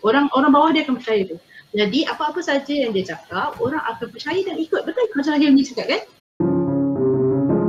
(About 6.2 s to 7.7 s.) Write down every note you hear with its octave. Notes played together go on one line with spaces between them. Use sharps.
C#3 F3
C#3
C3
C3
C#3
F3 G#3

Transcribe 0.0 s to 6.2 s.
Orang orang bawah dia akan percaya tu. Jadi apa-apa saja yang dia cakap orang akan percaya dan ikut. Betul macam yang dia cakap kan?